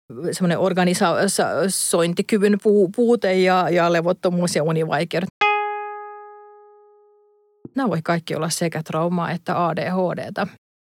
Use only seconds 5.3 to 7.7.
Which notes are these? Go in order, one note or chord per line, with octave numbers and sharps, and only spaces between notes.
G#4 G#5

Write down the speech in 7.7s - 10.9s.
Nämä voi kaikki olla sekä traumaa että ADHDta